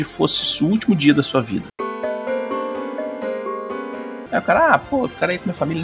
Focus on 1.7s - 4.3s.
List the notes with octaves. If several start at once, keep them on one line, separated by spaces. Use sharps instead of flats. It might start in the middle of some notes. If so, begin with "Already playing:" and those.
A3 B3 G4
A3 B3 D#5
A#3 C4 C5
C4 D4 G4
B3 C#4 G4
D#5
G#3 A#3 C5
G4
B3 C#4 G4
A#3 C4 D#5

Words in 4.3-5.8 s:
Aí o cara, ah, pô, eu ficaria com minha família.